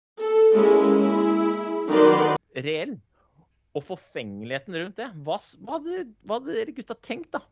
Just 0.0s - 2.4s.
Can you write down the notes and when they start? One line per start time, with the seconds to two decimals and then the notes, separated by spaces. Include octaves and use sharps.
0.19 A4
0.51 G#3 A#3 C#4 E4
0.95 E4 G#4
1.88 D#3 F#3 B4 D5 F#5 C6